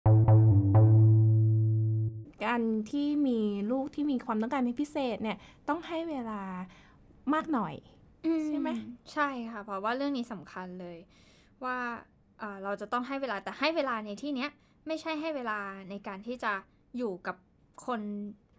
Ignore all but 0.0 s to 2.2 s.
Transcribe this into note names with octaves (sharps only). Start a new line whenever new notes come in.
A2
A2
G2
A2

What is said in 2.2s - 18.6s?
การที่มีลูกที่มีความต้องการพิเศษเนี่ยต้องให้เวลามากหน่อยใช่ไหมใช่ค่ะ เพราะว่าเรื่องนี้สำคัญเลยว่าเราจะต้องให้เวลาแต่ให้เวลาในที่เนี้ยไม่ใช่ให้เวลาในการที่จะอยู่กับคน